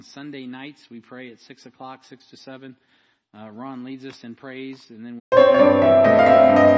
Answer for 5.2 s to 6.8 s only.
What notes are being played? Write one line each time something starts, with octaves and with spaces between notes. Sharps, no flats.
C5
C4 C#5
C#5
G2 D5
E3 E5
A3 D#5
F5
C4 E5
G2
D#5